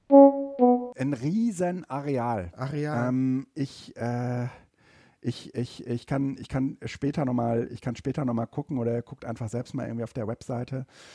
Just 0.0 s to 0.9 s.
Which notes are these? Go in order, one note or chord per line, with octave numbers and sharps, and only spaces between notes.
C#4
B3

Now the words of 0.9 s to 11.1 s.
Ein riesen Areal. Areal. Ähm, ich, äh, ich, ich, ich kann, ich kann später nochmal, ich kann später noch mal gucken oder ihr guckt einfach selbst mal irgendwie auf der Webseite.